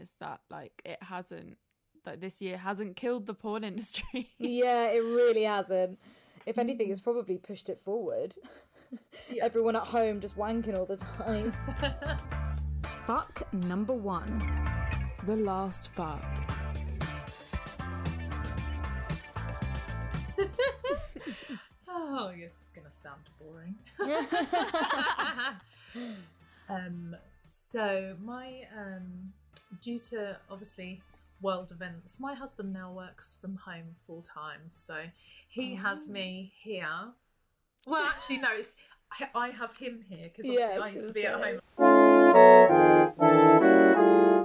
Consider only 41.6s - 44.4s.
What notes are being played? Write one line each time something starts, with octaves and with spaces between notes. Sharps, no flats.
A3 C#4 D#4 F4
F#3 B3 A4 C#5 E5 A#5
F2 D#3 D#4 F4 G#4 G5
D#3 E3 D4 E4 A4
G3 A#3 C#4 E4 F#4
G3 A3 E4 F4 G#4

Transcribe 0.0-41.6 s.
is that like it hasn't that this year hasn't killed the porn industry. Yeah, it really hasn't. If anything, it's probably pushed it forward. Everyone at home just wanking all the time. Fuck number one. the last fuck. Oh, it's gonna sound boring. um, so my um, due to obviously world events, my husband now works from home full time, so he has me here. Well, actually, no, it's I- I have him here because Yeah, obviously I I used to be at home